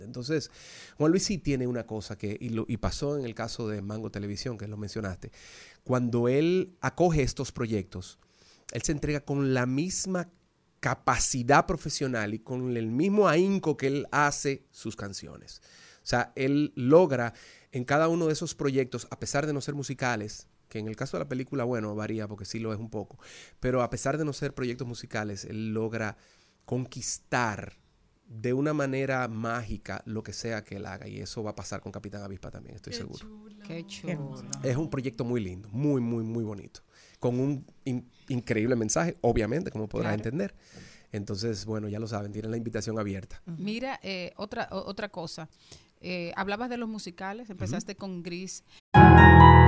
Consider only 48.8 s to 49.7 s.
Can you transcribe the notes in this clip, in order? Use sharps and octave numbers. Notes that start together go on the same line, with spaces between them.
E2 B2 G#3 G#5
A#5
B5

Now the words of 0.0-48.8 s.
Entonces, Juan Luis sí tiene una cosa que, y, lo- y pasó en el caso de Mango Televisión, que lo mencionaste, cuando él acoge estos proyectos, él se entrega con la misma capacidad profesional y con el mismo ahínco que él hace sus canciones. O sea, él logra en cada uno de esos proyectos, a pesar de no ser musicales, que en el caso de la película, bueno, varía porque sí lo es un poco, pero a pesar de no ser proyectos musicales, él logra conquistar de una manera mágica lo que sea que él haga y eso va a pasar con Capitán Avispa también, estoy seguro. Qué chulo. Es un proyecto muy lindo, muy, muy, muy bonito. Con un in- increíble mensaje, obviamente, como podrás Claro. entender. Entonces, bueno, ya lo saben, tienen la invitación abierta. Mira, eh, otra, otra cosa. Eh, hablabas de los musicales, empezaste con Gris,